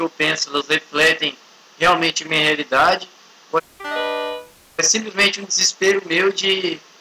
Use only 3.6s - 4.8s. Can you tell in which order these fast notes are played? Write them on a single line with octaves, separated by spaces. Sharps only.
G4 D4 D#5 B4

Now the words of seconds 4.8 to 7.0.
é simplesmente um desespero meu de